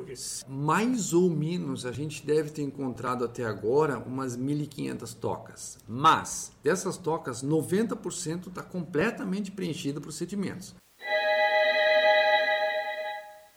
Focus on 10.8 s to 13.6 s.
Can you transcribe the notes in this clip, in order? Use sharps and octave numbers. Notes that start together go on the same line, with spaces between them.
D#5 G#5 B6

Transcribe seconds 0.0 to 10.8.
que- Mais ou menos a gente deve ter encontrado até agora umas 1.500 tocas. Mas dessas tocas, 90% está completamente preenchido por sedimentos.